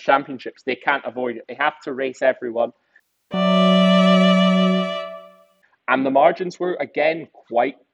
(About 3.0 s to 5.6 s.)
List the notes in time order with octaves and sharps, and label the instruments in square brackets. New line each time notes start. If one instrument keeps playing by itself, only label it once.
[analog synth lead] F#3 [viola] D5 E5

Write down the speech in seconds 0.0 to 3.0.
championships, they can't avoid it. They have to race everyone,